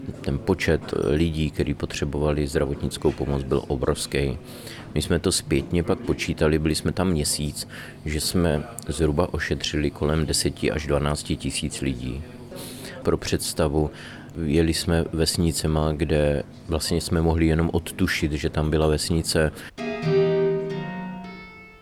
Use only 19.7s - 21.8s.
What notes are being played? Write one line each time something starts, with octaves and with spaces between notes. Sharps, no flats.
A#3 G#4 E5 F5 G#5
E3 G#3 B3 D#4 G4 D#5
F3 F#3 A#3
A4